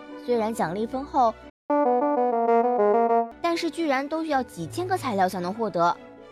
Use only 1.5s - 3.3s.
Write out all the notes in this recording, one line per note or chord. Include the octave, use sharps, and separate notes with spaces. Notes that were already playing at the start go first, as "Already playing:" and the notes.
D4
B3
D4
B3
A#3
A#3
B3
G#3
A#3
A#3